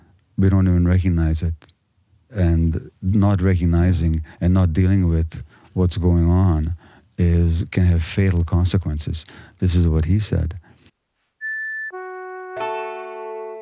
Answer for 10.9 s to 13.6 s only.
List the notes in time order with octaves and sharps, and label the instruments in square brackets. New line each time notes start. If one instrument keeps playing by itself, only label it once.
[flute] A6
F#4
[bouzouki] A3 A4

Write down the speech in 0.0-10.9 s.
we don't even recognize it. And not recognizing and not dealing with what's going on is can have fatal consequences. This is what he said.